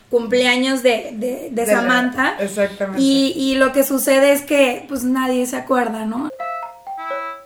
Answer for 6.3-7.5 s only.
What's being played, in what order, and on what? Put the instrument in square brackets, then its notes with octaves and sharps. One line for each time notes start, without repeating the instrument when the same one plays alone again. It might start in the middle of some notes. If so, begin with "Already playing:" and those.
Already playing: [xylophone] C5
[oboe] E5 [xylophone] F5
[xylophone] A#5
G5
[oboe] E4
[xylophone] C#5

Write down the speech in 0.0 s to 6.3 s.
cumpleaños de, de, de De la- Samantha. exactamente. Y, y lo que sucede es que pues nadie se acuerda, ¿no?